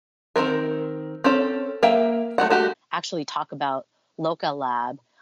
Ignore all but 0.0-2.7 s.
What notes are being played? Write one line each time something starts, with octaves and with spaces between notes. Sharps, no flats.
D#3 F3 C4 A#4
C4 C#4 A4
A#3 E5 F5 G5
A3 C#4 F#4 F#5
A3 F#4 G4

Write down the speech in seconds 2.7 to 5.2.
actually talk about Lokal Lab